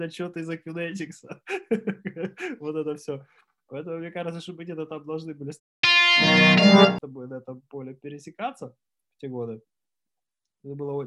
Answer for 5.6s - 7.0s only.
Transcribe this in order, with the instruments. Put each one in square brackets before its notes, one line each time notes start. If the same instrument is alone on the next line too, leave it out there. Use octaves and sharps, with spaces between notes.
[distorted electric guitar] F4
[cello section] B2 D#3 F#3
[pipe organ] G3 G#3 [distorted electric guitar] F5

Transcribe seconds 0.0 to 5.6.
отчеты из Acunetics. вот это все. Поэтому мне кажется, что мы где-то там должны были с